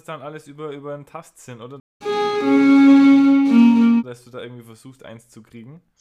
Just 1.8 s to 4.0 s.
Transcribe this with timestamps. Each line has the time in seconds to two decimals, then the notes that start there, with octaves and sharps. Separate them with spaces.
2.04 G#4
2.45 C#4
3.47 A#3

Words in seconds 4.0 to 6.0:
Dass du da irgendwie versuchst, eins zu kriegen?